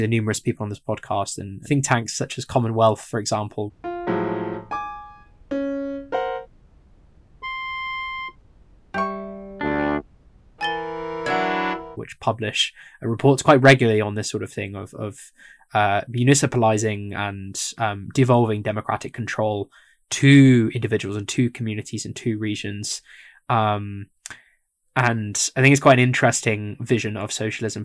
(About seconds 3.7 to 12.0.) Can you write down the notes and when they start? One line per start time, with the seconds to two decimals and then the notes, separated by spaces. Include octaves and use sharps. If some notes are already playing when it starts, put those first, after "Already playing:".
3.84 F4
4.07 A2 F3 F#3 G#3
4.71 G#5 D6
5.51 C#4
6.12 A#4 C5 F#5
7.43 C6
8.94 G3 G4 E5 C#6
9.61 D2 D4
10.61 E3 A#4 G#5 A6 G7
11.26 F#3 D4 E4 F#5 G#6